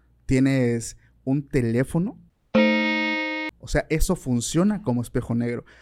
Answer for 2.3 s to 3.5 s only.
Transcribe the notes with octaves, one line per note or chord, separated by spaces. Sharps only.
A3 D#4 C5